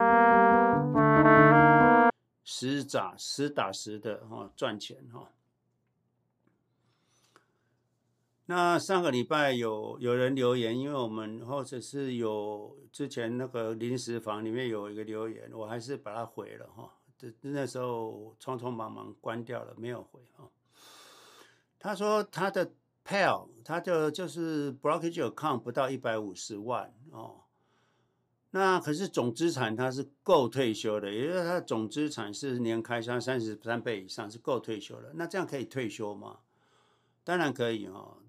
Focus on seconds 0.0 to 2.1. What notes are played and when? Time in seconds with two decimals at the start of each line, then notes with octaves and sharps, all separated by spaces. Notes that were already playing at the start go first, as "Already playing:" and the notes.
Already playing: G3 A#3
0.10 B3
0.31 G3
0.52 B3
0.73 D3
0.95 D3 A3
1.16 D#4
1.23 A3
1.37 D3
1.51 A#3
1.59 D#4
1.80 B3